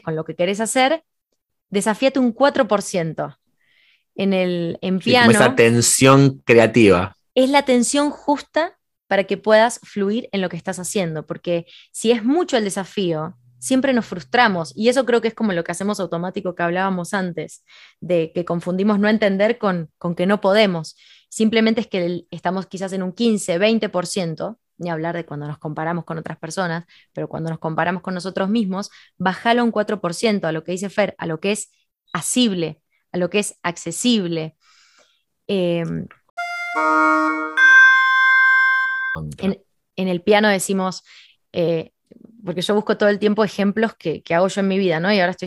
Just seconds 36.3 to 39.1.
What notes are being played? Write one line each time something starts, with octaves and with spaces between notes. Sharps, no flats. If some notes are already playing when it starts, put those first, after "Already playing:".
F5
D#4 A#4 C#6
C6 G6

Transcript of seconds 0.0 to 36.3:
con lo que querés hacer, desafíate un 4%. En el en piano. esa tensión creativa. Es la tensión justa para que puedas fluir en lo que estás haciendo, porque si es mucho el desafío, siempre nos frustramos. Y eso creo que es como lo que hacemos automático que hablábamos antes, de que confundimos no entender con, con que no podemos. Simplemente es que estamos quizás en un 15, 20%, ni hablar de cuando nos comparamos con otras personas, pero cuando nos comparamos con nosotros mismos, bajalo un 4% a lo que dice Fer, a lo que es asible, a lo que es accesible. Em,